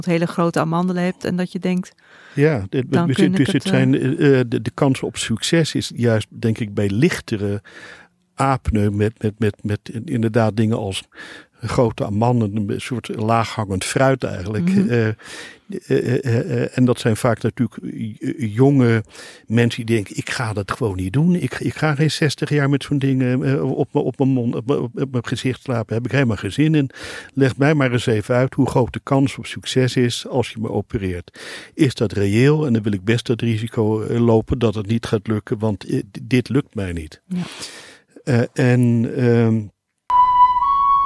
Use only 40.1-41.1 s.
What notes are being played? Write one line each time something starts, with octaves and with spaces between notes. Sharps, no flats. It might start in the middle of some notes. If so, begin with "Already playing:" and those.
Already playing: B5
B5
C#6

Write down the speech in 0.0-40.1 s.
hele grote amandelen heeft en dat je denkt. Ja, dit, dan dus, dus het, zijn, uh, de, de kans op succes is juist, denk ik, bij lichtere apneu met, met, met, met inderdaad dingen als grote amanden, een soort laaghangend fruit eigenlijk. Mm -hmm. uh, uh, uh, en dat zijn vaak natuurlijk jonge mensen die denken, ik ga dat gewoon niet doen. Ik, ik ga geen 60 jaar met zo'n ding op, op, mijn mond, op, op, mijn gezicht slapen. Heb ik helemaal geen zin in. Leg mij maar eens even uit hoe groot de kans op succes is als je me opereert. Is dat reëel? En dan wil ik best het risico lopen dat het niet gaat lukken, want dit lukt mij niet. Ja. en... Uh,